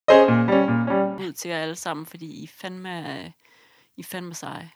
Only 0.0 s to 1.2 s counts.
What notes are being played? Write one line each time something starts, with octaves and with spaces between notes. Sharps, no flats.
C#4 G#4 C5 D#5
A#2
G3 C#4
A#2
G3 C#4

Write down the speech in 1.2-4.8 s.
ud til jer alle sammen, fordi I fandme, øh, I fandme seje.